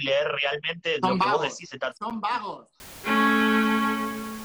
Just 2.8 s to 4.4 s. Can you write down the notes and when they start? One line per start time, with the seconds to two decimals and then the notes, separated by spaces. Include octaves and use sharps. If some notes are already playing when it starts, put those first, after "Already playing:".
3.05 A3 C#4